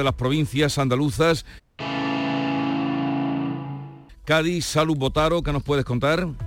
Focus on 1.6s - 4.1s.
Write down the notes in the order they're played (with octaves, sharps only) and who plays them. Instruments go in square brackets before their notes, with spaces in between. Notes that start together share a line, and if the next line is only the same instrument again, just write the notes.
[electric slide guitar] C#3 E3 A3